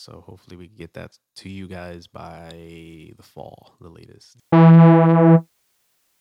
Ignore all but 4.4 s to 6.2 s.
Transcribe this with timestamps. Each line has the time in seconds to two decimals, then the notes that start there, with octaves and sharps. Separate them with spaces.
4.52 E3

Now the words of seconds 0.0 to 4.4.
So hopefully, we can get that to you guys by the fall, the latest.